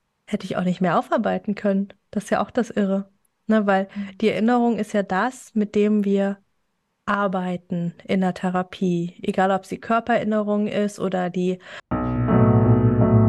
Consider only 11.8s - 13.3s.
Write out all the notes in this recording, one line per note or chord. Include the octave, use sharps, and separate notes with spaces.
B1 B2
A#2
B2 F#3 A3
A2
B1 A#2
A#2
B2 F#3 A3
A2